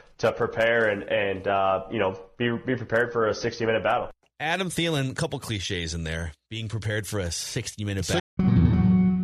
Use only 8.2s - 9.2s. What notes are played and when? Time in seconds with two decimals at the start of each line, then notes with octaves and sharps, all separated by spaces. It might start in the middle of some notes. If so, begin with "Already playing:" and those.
8.39 F#3
8.48 A#2
8.56 E2
8.65 A2
8.73 F#3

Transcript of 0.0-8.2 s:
to prepare and, and uh, you know, be, be prepared for a 60 minute battle. Adam Thielen, a couple cliches in there. Being prepared for a 60 minute battle.